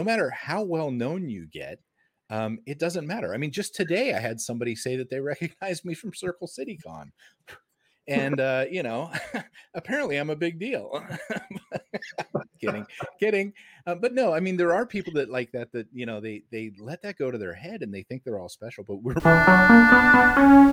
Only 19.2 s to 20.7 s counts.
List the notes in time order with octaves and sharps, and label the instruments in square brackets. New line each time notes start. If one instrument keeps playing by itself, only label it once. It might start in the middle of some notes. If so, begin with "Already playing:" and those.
[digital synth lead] E3 [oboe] D4
[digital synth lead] F#3
A#3
B3
B3
C#4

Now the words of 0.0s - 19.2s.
matter how well known you get, um, it doesn't matter. I mean, just today I had somebody say that they recognized me from Circle City Con and uh, you know, apparently I'm a big deal. kidding, kidding. Uh, but no, I mean there are people that like that. That you know they they let that go to their head and they think they're all special. But we're